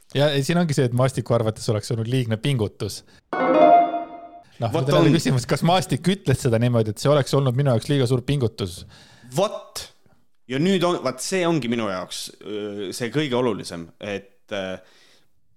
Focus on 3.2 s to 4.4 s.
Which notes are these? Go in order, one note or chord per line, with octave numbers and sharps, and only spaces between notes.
F#4
C4
E4
D#4
F5